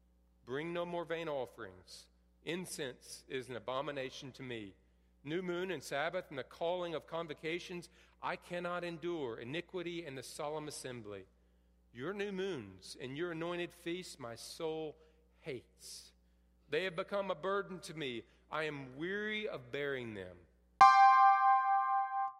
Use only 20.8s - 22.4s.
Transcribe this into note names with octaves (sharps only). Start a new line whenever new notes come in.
G5 C6 D6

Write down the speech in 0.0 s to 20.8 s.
Bring no more vain offerings. Incense is an abomination to me. New moon and Sabbath and the calling of convocations, I cannot endure. Iniquity and the solemn assembly. Your new moons and your anointed feasts, my soul hates. They have become a burden to me. I am weary of bearing them.